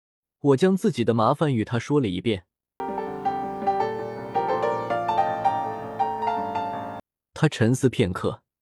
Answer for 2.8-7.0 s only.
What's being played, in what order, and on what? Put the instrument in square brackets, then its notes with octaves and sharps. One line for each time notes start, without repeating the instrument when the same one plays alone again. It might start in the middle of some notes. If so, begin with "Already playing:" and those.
Already playing: [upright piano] F2 G4 A#4
G3
A4
D3
F2 G4
G3
G3 G4
A#2 A4
A#2
C2
F3 G4 A#4
A#2 A4 C5
A#4 D5
A#2
F3 D5 F5
A3 A5
D#5 G5
A1
A1 G5 A#5
A3
A1
A3 G5 A#5
A3 A#5
F5 A5
G2
A1 F5 A5
A1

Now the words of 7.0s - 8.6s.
他沉思片刻，